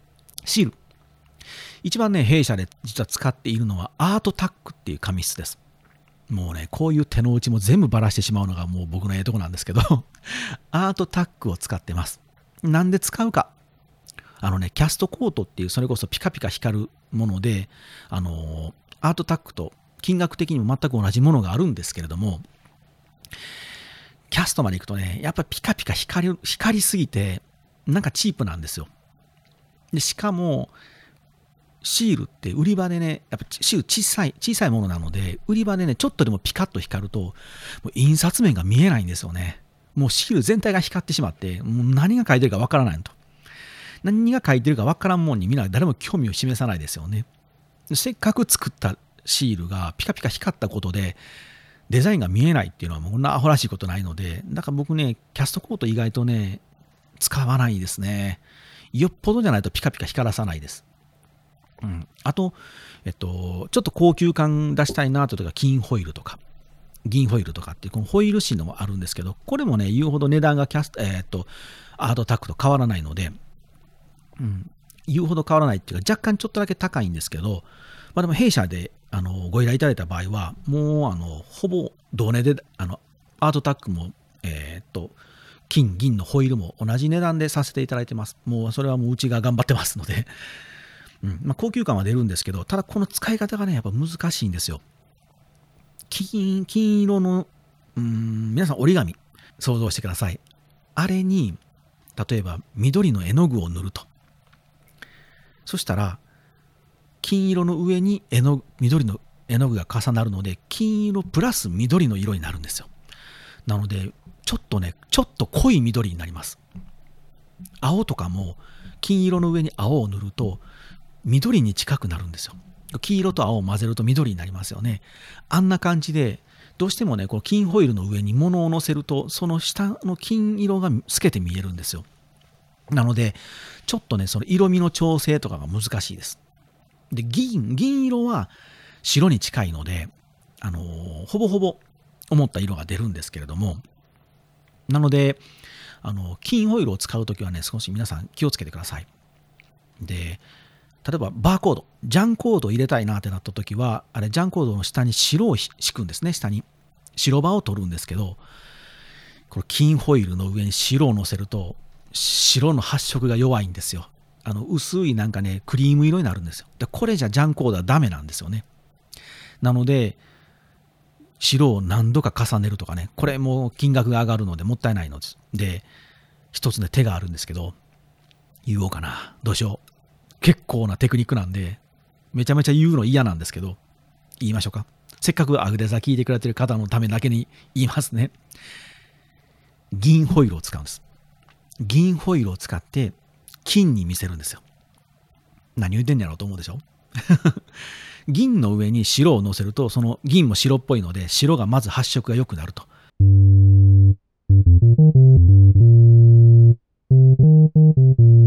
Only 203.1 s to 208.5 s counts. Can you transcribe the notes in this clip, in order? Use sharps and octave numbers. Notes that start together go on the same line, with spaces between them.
G2
G2
F2
A#2
D#3
C3
F2
G2
G2
A#2
C3
C3
D#3
D#3
C3
A#2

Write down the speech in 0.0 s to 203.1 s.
シール。一番ね、弊社で実は使っているのはアートタックっていう紙質です。もうね、こういう手の内も全部ばらしてしまうのがもう僕のええとこなんですけどアートタックを使ってます。なんで使うか。あのね、キャストコートっていう、それこそピカピカ光るもので、あの、アートタックと金額的にも全く同じものがあるんですけれども、キャストまで行くとね、やっぱピカピカ光る、光りすぎて、なんかチープなんですよ。で、しかも、シールって売り場でね、やっぱシール小さい、小さいものなので、売り場でね、ちょっとでもピカッと光ると、もう印刷面が見えないんですよね。もうシール全体が光ってしまって、もう何が書いてるかわからないと。何が書いてるかわからんもんにみんな誰も興味を示さないですよね。せっかく作ったシールがピカピカ光ったことで、デザインが見えないっていうのはもうこんなアホらしいことないので、だから僕ね、キャストコート意外とね、使わないですね。よっぽどじゃないとピカピカ光らさないです。うん。あと、えっと、ちょっと高級感出したいなとか、金ホイールとか、銀ホイールとかっていう、このホイール紙のもあるんですけど、これもね、言うほど値段がキャスト、えー、っと、アートタックと変わらないので、うん、言うほど変わらないっていうか、若干ちょっとだけ高いんですけど、まあでも弊社であのご依頼いただいた場合は、もうあのほぼ同値で、あのアートタックも、えー、っと、金、銀のホイールも同じ値段でさせていただいてます。もうそれはもううちが頑張ってますので、うんまあ、高級感は出るんですけど、ただこの使い方がね、やっぱ難しいんですよ。金金色の、うん、皆さん折り紙、想像してください。あれに、例えば緑の絵の具を塗ると。そしたら、金色の上に絵の緑の絵の具が重なるので、金色プラス緑の色になるんですよ。なので、ちょっとね、ちょっと濃い緑になります。青とかも金色の上に青を塗ると緑に近くなるんですよ。黄色と青を混ぜると緑になりますよね。あんな感じで、どうしてもね、この金ホイールの上に物を乗せると、その下の金色が透けて見えるんですよ。なので、ちょっとね、その色味の調整とかが難しいです。で、銀、銀色は白に近いので、あのー、ほぼほぼ思った色が出るんですけれども、なので、あの、金ホイールを使うときはね、少し皆さん気をつけてください。で、例えばバーコード、ジャンコード入れたいなってなったときは、あれ、ジャンコードの下に白を敷くんですね、下に。白場を取るんですけど、これ金ホイールの上に白を乗せると、白の発色が弱いんですよ。あの、薄いなんかね、クリーム色になるんですよ。で、これじゃジャンコードはダメなんですよね。なので、白を何度か重ねるとかね、これも金額が上がるのでもったいないのです。で、一つね、手があるんですけど、言おうかな。どうしよう。結構なテクニックなんで、めちゃめちゃ言うの嫌なんですけど、言いましょうか。せっかくアグデザ聞いてくれてる方のためだけに言いますね。銀ホイールを使うんです。銀ホイールを使って金に見せるんですよ。何言ってんやろうと思うでしょ銀の上に白を乗せると、その銀も白っぽいので、白がまず発色が良くなると。